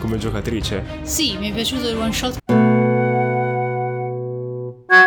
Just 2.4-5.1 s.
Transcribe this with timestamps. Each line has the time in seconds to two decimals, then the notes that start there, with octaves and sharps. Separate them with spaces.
2.49 B2 A3 F#5
4.91 F#4 G#6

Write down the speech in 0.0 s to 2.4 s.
come giocatrice. Sì, mi è piaciuto il one shot